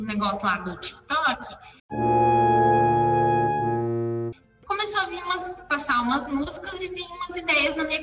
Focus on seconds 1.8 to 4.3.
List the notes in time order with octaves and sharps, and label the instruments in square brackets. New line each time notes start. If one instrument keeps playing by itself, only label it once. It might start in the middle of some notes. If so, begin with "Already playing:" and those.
[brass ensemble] D2 G#5 [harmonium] A#2
[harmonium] A#2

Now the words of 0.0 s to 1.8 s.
negócio lá do TikTok,